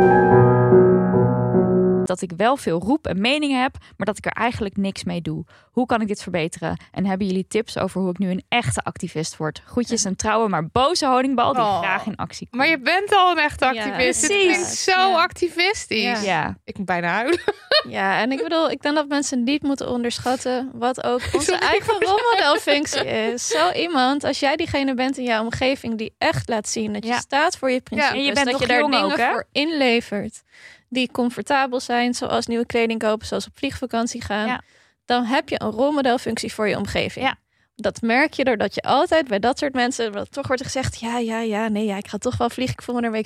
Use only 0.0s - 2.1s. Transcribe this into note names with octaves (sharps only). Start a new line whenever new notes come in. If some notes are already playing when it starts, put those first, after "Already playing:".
Already playing: B2 F#3 G5
G#5
B2
F#3
B2
F#3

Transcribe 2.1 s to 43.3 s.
Dat ik wel veel roep en meningen heb. Maar dat ik er eigenlijk niks mee doe. Hoe kan ik dit verbeteren? En hebben jullie tips over hoe ik nu een echte activist word? Groetjes en trouwe, maar boze honingbal die Oh. graag in actie komt. Maar je bent al een echte activist. Het precies. klinkt zo Ja. activistisch. Ja. Ja, Ik moet bijna huilen. Ja, en ik bedoel, ik denk dat mensen niet moeten onderschatten wat ook onze eigen rolmodelfunctie is. Zo iemand, als jij diegene bent in jouw omgeving die echt laat zien dat je Ja. staat voor je principes, En je bent dat je daar dingen ook, voor inlevert die comfortabel zijn, zoals nieuwe kleding kopen, zoals op vliegvakantie gaan, Ja. dan heb je een rolmodelfunctie voor je omgeving. Ja. Dat merk je doordat je altijd bij dat soort mensen, wat toch wordt gezegd, ja, ja, ja, nee, ja, ik ga toch wel vliegen, ik voel me er een week